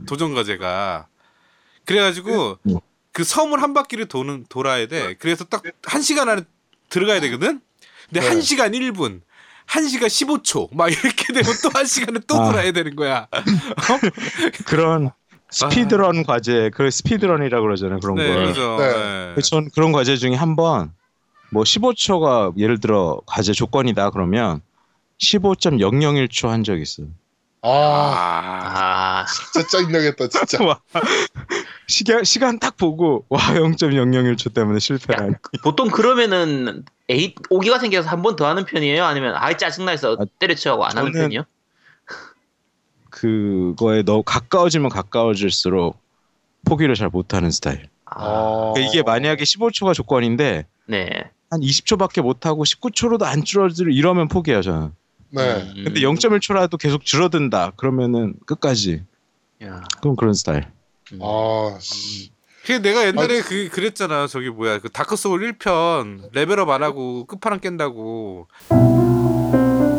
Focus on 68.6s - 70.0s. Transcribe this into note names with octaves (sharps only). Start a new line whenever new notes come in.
C2 B2 E4
F4
E4
C4
D4